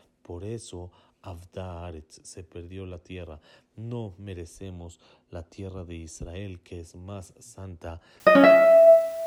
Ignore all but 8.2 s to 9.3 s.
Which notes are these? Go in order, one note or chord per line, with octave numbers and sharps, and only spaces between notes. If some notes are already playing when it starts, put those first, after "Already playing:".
D#5
C#4
E5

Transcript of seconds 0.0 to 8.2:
por eso Avdaret se perdió la tierra. No merecemos la tierra de Israel, que es más santa